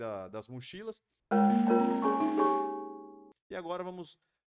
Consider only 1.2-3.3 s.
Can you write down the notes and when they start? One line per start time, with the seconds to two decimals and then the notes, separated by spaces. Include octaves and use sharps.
1.31 G#3 F4 A#4 C#5 G5
1.50 A#3
1.67 A#3 F4 A#4 C#5 G5
1.79 C4
1.90 C4
2.02 C#4 G#4 C#5 G#5 C#6
2.20 D#4
2.37 G4 G#4 C#5 G#5 C#6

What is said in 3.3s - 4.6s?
E agora vamos